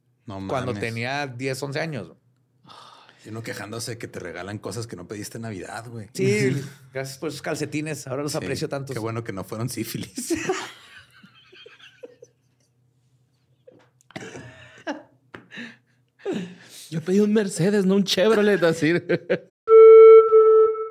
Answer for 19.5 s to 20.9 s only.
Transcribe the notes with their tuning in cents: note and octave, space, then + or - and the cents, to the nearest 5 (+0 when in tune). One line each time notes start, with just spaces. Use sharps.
A4 +20
A4 -5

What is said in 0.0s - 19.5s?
No cuando mames. tenía 10, 11 años. Y uno quejándose que te regalan cosas que no pediste en Navidad, güey. Sí, gracias por esos calcetines. Ahora los Sí, aprecio tanto. Qué bueno que no fueron sífilis. Yo pedí un Mercedes, no un Chevrolet, así.